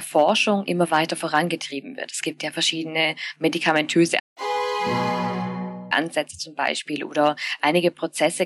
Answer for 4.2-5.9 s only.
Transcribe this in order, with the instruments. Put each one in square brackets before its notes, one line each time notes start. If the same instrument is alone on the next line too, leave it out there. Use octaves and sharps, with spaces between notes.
[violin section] G#4 B4 C6
[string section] B2 F#3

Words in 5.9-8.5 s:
Ansätze zum Beispiel oder einige Prozesse,